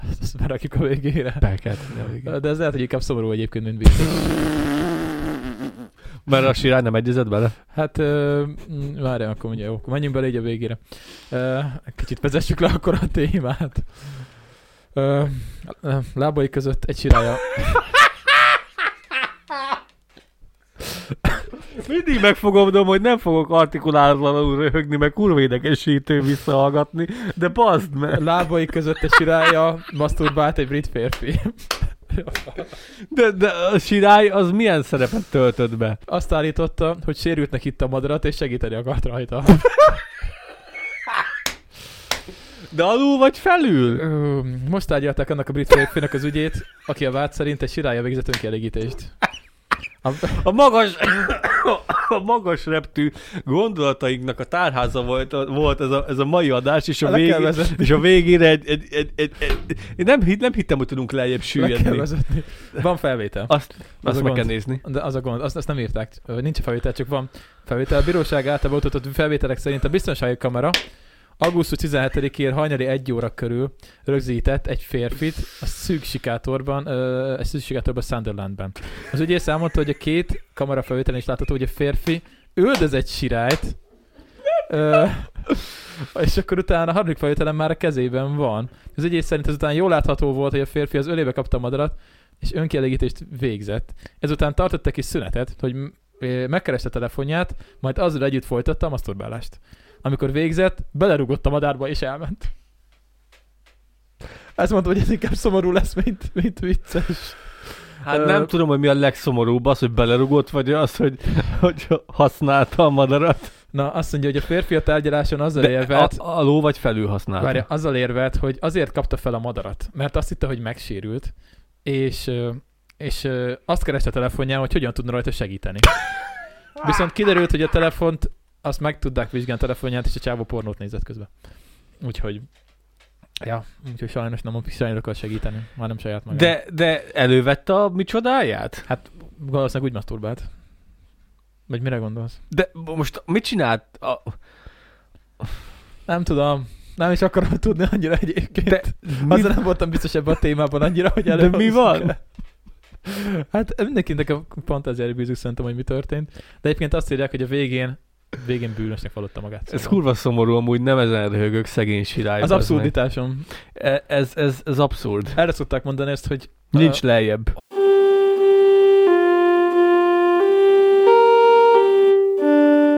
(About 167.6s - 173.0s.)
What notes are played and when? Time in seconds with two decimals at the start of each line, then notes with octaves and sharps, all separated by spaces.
167.74 G4
168.40 G4
169.07 F4
169.74 F4
170.40 G4
171.06 A#4
171.74 G4
172.40 D4